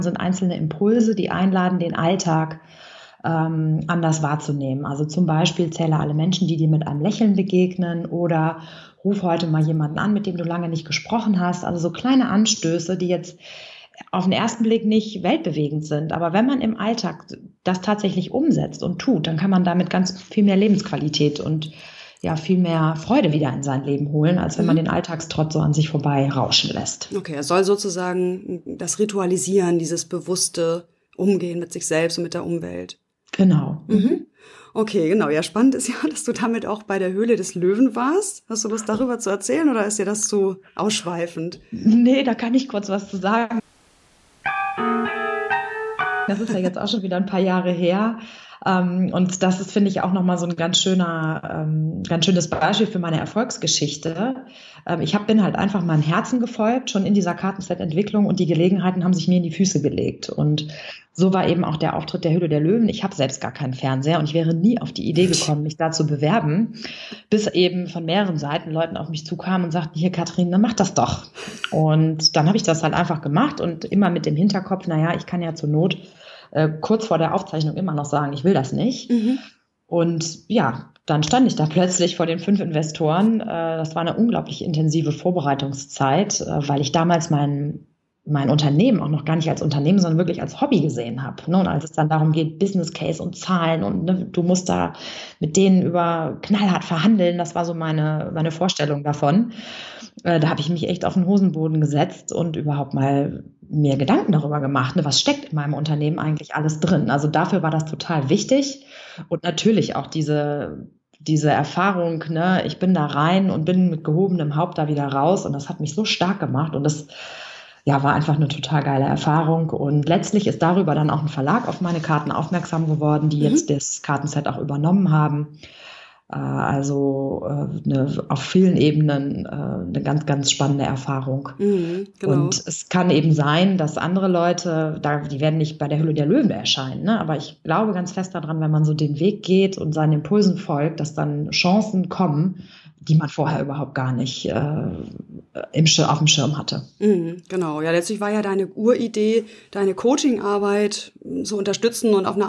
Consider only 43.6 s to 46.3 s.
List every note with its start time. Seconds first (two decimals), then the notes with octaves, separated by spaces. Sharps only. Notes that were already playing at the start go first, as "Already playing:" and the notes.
44.46 G5 G#5 D6
44.78 A#3 F#4 G#4 A4
45.05 G#4 A4 E5 G5 A5
45.50 G5 A5 A#5
45.64 A4
45.99 G#4 A#4 F#5 D6